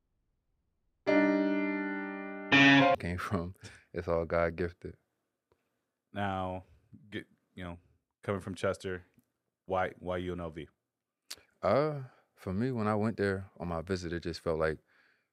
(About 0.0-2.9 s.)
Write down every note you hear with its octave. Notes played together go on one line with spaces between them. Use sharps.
G3 D4 D#4
C#3
C5 C#5 F5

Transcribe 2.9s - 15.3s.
came from, it's all God gifted. Now, get you know, coming from Chester, why why UNLV? Uh, for me, when I went there on my visit, it just felt like